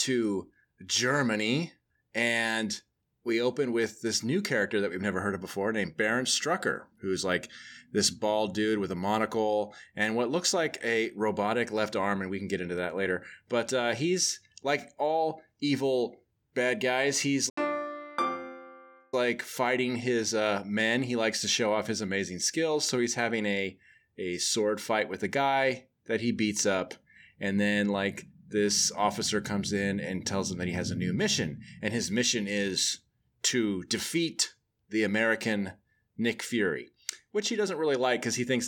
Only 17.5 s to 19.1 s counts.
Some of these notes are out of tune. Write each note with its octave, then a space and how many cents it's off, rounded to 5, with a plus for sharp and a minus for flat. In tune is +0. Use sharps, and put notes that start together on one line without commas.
D4 +0 F4 -5
C4 +0 F4 +0 D6 +0